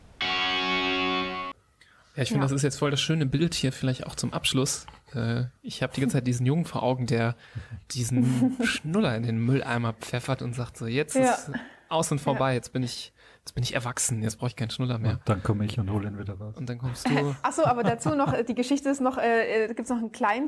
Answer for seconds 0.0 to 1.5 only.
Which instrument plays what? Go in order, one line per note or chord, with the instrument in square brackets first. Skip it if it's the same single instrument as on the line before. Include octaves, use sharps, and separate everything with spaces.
[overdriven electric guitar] C#4 F#4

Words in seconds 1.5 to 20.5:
Ja, ich finde, ja. das ist jetzt voll das schöne Bild hier, vielleicht auch zum Abschluss. Äh, ich habe die ganze Zeit diesen Jungen vor Augen, der diesen Schnuller in den Mülleimer pfeffert und sagt so, jetzt ja. ist aus und vorbei. Ja. Jetzt bin ich, jetzt bin ich erwachsen. Jetzt brauche ich keinen Schnuller mehr. Und dann komme ich und hole ihn wieder raus. Und dann kommst du. Ach so, aber dazu noch, die Geschichte ist noch, äh, äh gibt noch einen kleinen